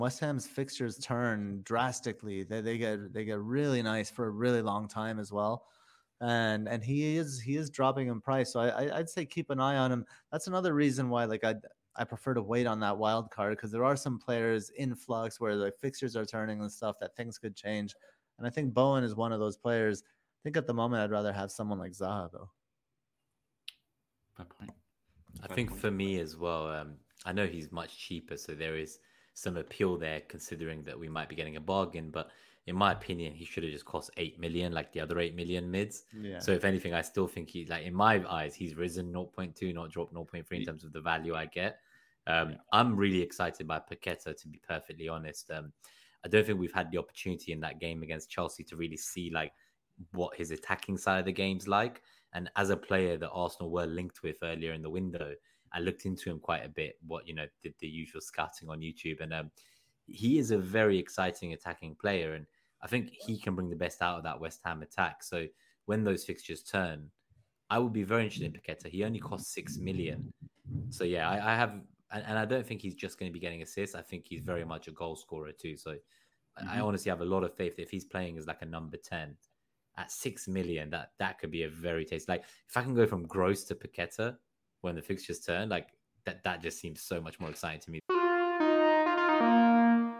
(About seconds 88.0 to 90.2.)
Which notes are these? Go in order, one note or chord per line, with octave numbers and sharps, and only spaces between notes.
F#4
F4
D#4
F4
F4
D#4
A#3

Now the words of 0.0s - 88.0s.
West Ham's fixtures turn drastically. They they get they get really nice for a really long time as well, and and he is he is dropping in price. So I I'd say keep an eye on him. That's another reason why like I I prefer to wait on that wild card because there are some players in flux where the fixtures are turning and stuff that things could change. And I think Bowen is one of those players. I think at the moment I'd rather have someone like Zaha though. Fair point. I think point. for me as well, um, I know he's much cheaper, so there is some appeal there considering that we might be getting a bargain. But in my opinion, he should have just cost eight million, like the other eight million mids. Yeah. So if anything, I still think he like in my eyes, he's risen 0.2, not dropped 0.3 in terms of the value I get. Um, yeah. I'm really excited by Paqueta, to be perfectly honest. Um, I don't think we've had the opportunity in that game against Chelsea to really see like what his attacking side of the game's like. And as a player that Arsenal were linked with earlier in the window, I looked into him quite a bit. What you know, did the usual scouting on YouTube, and um, he is a very exciting attacking player, and I think he can bring the best out of that West Ham attack. So when those fixtures turn, I would be very interested in Paqueta. He only costs six million, so yeah, I, I have and, and I don't think he's just going to be getting assists. I think he's very much a goal scorer too. So mm-hmm. I honestly have a lot of faith that if he's playing as like a number 10 at six million, that that could be a very tasty. Like if I can go from Gross to Paqueta when the fixtures turn, like that that just seems so much more exciting to me